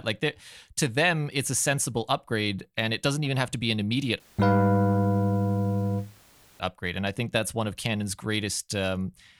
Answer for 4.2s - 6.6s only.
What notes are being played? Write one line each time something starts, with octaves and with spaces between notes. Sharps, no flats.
G#2 G3 D#4 B4 F5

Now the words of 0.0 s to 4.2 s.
Like to them, it's a sensible upgrade, and it doesn't even have to be an immediate